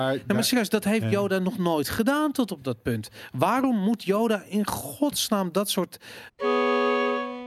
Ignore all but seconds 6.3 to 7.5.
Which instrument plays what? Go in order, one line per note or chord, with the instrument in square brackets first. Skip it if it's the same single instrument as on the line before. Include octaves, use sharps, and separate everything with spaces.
[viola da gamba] B3 [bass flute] G#4 [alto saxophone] C#5